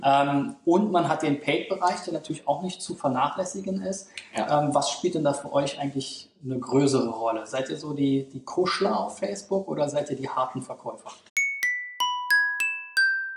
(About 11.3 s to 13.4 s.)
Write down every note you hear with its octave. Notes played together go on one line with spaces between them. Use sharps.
C#7
B6
B5
G#6
E7
G6